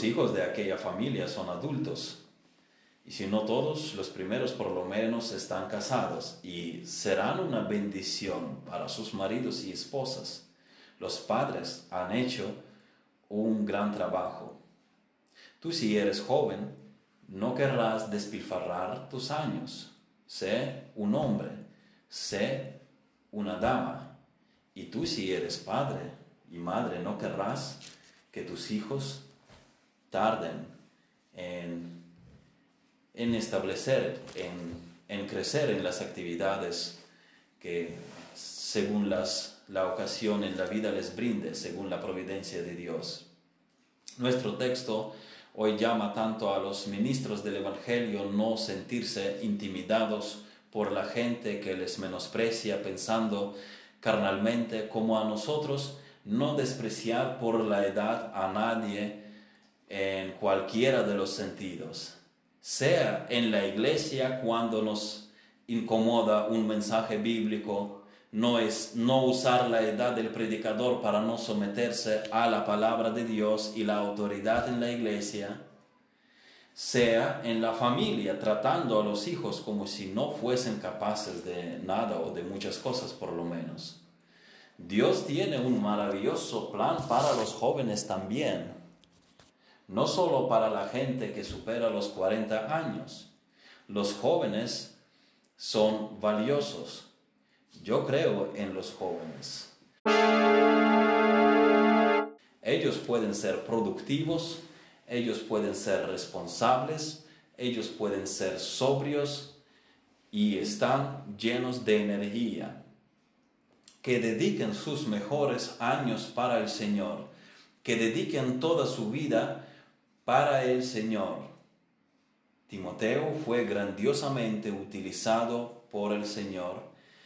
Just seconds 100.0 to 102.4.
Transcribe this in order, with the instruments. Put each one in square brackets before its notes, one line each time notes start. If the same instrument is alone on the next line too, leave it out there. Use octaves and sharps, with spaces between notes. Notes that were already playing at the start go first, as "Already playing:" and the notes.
[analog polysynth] A3 D4 G#4 F5